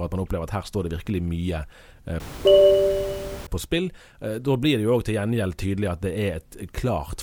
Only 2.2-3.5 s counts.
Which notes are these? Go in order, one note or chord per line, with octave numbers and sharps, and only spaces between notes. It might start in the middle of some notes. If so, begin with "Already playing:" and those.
G4 D5 F#7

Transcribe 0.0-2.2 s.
fra at man opplever at her står det virkelig mye eh,